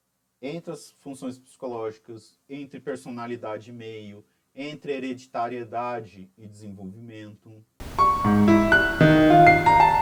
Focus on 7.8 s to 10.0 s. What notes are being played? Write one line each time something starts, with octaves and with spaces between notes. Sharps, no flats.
C#6
G#2
E4
F#6
D#3
F4
C7
A#5
A5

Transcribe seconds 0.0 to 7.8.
entre as funções psicológicas, entre personalidade e meio, entre hereditariedade e desenvolvimento.